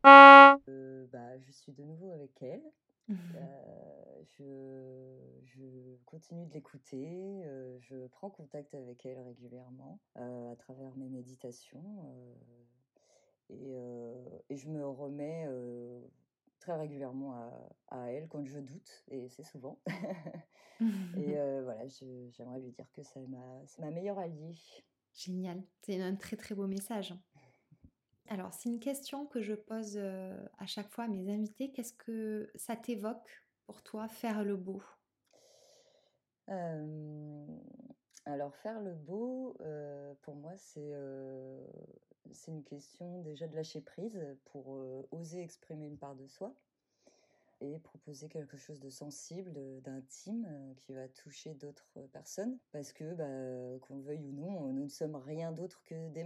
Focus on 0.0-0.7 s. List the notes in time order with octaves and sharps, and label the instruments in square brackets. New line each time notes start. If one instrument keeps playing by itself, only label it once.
[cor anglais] C#4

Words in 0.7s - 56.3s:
bah, je suis de nouveau avec elle. je, je continue de l'écouter, je prends contact avec elle régulièrement à travers mes méditations et, et je me remets très régulièrement à, elle quand je doute, et c'est souvent. et euh, voilà, j'aimerais lui dire que c'est ma, ma meilleure alliée. Génial, c'est un très très beau message. Alors, c'est une question que je pose euh, à chaque fois à mes invités. Qu'est-ce que ça t'évoque pour toi, faire le beau? Euh, Alors, faire le beau, pour moi, c'est c'est une question déjà de lâcher prise pour euh, oser exprimer une part de soi et proposer quelque chose de sensible, d'intime, euh, qui va toucher d'autres personnes. Parce que, bah, qu'on le veuille ou non, nous ne sommes rien d'autre que des